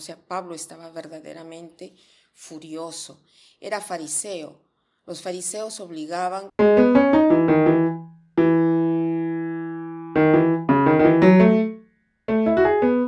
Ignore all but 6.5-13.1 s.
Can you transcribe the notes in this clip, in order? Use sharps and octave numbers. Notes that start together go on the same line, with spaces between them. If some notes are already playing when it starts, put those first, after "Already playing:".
G#3
B3
C#4
D#4
E3
D#3
E3
E3
D#3
E3
C#3
D#3
D#3
E3
F#3
A3
A3
E4
F#4
G#4
B3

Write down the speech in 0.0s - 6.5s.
O sea, Pablo estaba verdaderamente furioso. Era fariseo. Los fariseos obligaban